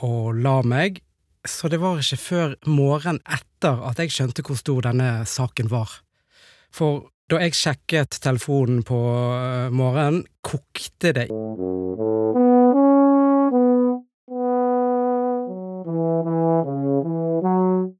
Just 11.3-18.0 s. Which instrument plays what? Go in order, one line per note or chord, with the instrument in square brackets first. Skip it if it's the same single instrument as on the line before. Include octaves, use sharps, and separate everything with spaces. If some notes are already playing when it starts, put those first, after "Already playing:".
Already playing: [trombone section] A2
F#2
A2
B3
C#4
B3
B3
F#3
E3
E3
C#3
E3
F#3